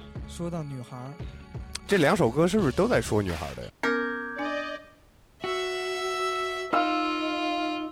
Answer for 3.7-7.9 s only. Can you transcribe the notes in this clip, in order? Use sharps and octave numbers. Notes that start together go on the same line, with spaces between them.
B3 C#4 A#4 D6 G6 G#6
D4 D5 D#5 G#5
F#4 E5 E6
D#4 F4 F5 E6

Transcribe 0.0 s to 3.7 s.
说到女孩儿，这两首歌是不是都在说女孩的呀？